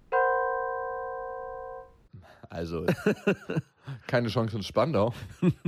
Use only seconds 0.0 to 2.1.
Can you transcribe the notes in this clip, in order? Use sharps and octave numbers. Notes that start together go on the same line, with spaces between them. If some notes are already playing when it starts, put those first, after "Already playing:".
A#4 C5 F#5 B5 C6 G6